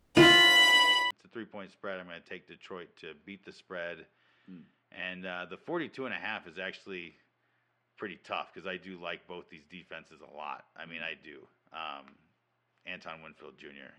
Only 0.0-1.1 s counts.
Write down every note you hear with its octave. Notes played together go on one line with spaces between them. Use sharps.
F4 B5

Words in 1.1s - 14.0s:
It's a three point spread. I'm going to take Detroit to beat the spread, and uh, the 42 and a half is actually pretty tough because I do like both these defenses a lot. I mean, I do. Um, Antoine Winfield Jr.